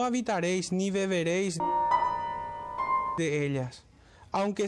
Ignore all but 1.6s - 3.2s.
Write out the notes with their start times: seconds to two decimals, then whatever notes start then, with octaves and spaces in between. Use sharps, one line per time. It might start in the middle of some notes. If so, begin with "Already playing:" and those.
Already playing: F3 D4 A#5
1.91 B5
2.78 C6